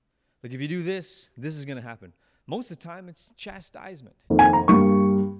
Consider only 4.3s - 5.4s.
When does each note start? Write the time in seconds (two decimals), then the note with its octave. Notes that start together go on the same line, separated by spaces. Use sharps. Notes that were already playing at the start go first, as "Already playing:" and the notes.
Already playing: F2 D#3 A#3
4.39 G#5
4.53 A#5
4.68 G2 G3 A#3 C#6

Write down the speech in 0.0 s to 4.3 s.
Like if you do this, this is going to happen. Most of the time, it's chastisement.